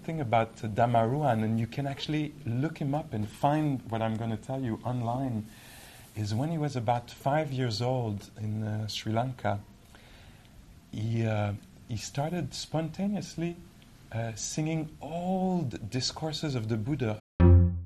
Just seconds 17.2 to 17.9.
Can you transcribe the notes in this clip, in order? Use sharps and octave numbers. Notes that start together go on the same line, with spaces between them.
F2